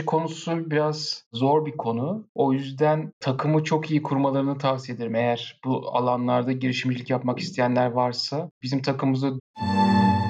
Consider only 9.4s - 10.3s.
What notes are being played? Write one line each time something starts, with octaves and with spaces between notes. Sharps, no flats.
G2 A#2 A5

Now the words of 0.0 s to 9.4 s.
konusu biraz zor bir konu. O yüzden takımı çok iyi kurmalarını tavsiye ederim. Eğer bu alanlarda girişimcilik yapmak isteyenler varsa. Bizim takımımızda